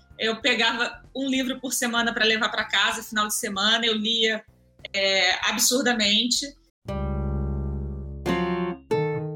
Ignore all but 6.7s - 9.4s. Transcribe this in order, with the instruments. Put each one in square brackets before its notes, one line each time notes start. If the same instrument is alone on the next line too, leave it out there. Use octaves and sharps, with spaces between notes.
[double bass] C#2 [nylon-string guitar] G3
[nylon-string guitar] F3 F#3 C4
[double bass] D#3 [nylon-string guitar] A4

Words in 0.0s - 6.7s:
Eu pegava um livro por semana para levar para casa, final de semana. Eu lia é, absurdamente.